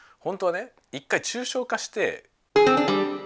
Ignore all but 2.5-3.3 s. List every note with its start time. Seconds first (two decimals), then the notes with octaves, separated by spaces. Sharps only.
2.56 G#4
2.66 C4
2.77 D4
2.88 G3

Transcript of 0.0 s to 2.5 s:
本当はね一回抽象化して